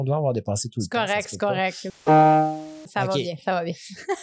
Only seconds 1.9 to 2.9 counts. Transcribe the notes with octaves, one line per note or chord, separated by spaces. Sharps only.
D#3